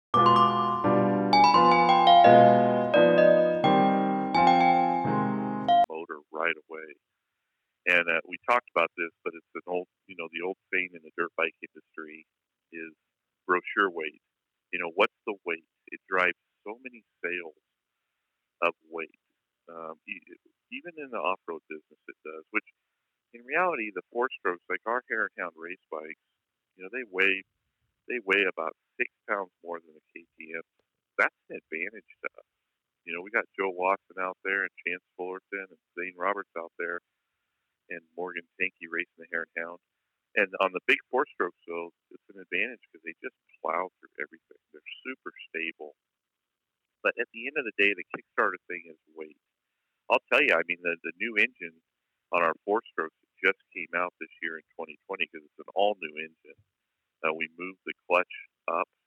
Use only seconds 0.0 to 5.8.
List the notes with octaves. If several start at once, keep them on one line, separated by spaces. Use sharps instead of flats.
B2 G#3 B3 F4 D6
C6
D6
B2 G3 D4 F4
G#5
B5
F3 B3 F4 C6
G#5
G5
F5
B2 G#3 B3 F4 D#5
F3 B3 D#4 D5
D#5
D#3 G3 C4 G5
F3 C4 F4 G#5
G5
G#5
C3 D#3 G#3 C4
F5